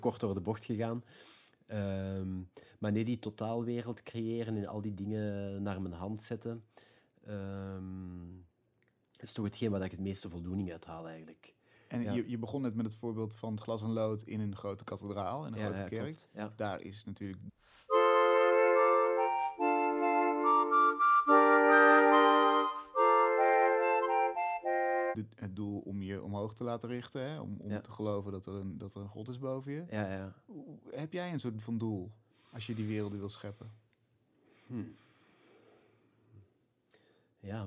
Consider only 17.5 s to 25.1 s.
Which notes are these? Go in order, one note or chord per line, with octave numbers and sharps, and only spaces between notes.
F4 A4 C5 C6 D#6
A#5 D6
G5 A#5
D4 F4 A4 F5 A5
F5 A5
A#5 D6
D6 F6
D6 F6
D4 G4 A#4 D6 F6
D#6 G6
C6 D#6
F4 A4 C5 A#5 D6
D#5 G5
F5 A5
C6
G5 A#5
F5 A5
F4 C5 D#5 G5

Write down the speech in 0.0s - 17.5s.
kort door de bocht gegaan. Ehm, maar nee, die totaalwereld creëren en al die dingen naar mijn hand zetten, ehm, is toch hetgeen waar ik het meeste voldoening uit haal eigenlijk. En Ja. je, je begon net met het voorbeeld van het glas en lood in een grote kathedraal, in een grote kerk. Daar is natuurlijk